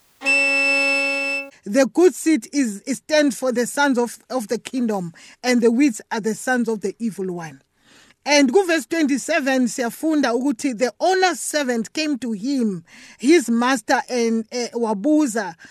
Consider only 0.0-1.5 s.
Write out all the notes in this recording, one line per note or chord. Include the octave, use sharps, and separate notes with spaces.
C#4 E7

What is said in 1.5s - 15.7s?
The good seed is, is stand for the sons of, of the kingdom, and the weeds are the sons of the evil one. And go verse 27 siyafunda ukuthi the owner's servant came to him his master and uh, wabuza.